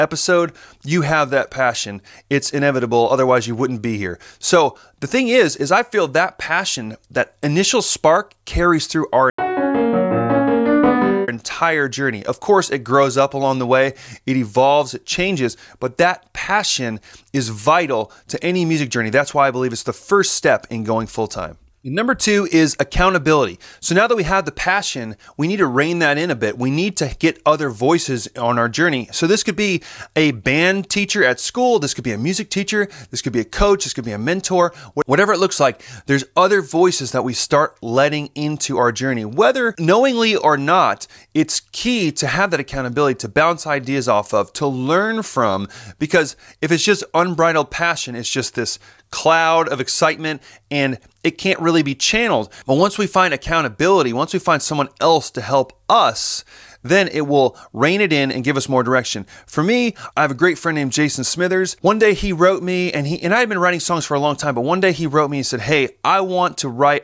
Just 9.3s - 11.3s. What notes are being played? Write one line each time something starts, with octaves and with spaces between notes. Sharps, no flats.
F#4
C#4
A#3
F#3
A#2
C#4
A#3
D4
B3
G3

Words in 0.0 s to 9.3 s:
episode, you have that passion. It's inevitable, otherwise, you wouldn't wouldn't be here. So the thing is, is I feel that passion, that initial spark carries through our